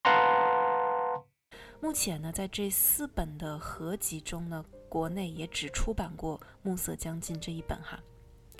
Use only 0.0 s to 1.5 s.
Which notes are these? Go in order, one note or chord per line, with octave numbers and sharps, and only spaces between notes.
B4 F5 F#5 A5 A#5 C6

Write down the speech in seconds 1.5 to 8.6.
目前呢，在这四本的合集中呢，国内也只出版过《暮色将近》这一本哈。